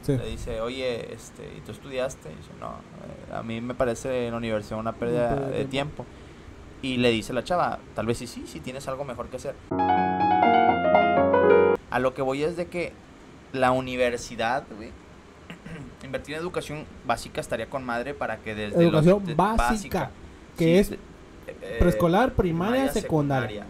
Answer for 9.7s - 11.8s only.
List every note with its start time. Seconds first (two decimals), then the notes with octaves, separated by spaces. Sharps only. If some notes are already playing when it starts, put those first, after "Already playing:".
9.71 F#2
9.79 G#5
9.89 F#5
9.95 F#3 G#5
10.19 G#2 G#5
10.31 F#5
10.42 A#3 F5
10.54 F#5
10.68 F2 F5
10.84 D#5
10.92 G#3 F5
11.01 D#5
11.17 F#2 C#5
11.33 B4
11.41 F#3 G#4
11.50 A#4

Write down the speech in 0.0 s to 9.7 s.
Sí. Le dice, oye, este, ¿y tú estudiaste? Y dice, no, eh, a mí me parece en la universidad una pérdida de de tiempo. Y le dice la chava, tal vez sí, sí, si tienes algo mejor que hacer.